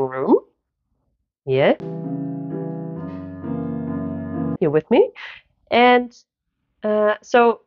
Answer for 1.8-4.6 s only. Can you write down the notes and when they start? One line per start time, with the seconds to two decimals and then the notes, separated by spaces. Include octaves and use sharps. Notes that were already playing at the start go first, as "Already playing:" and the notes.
Already playing: C#3 E3 G3
2.04 C#3
2.50 E3 G3
2.96 F#2
3.42 C#3 E3 A#3
3.87 F#2
4.32 C#3 E3 A#3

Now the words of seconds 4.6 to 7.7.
you with me? And uh, so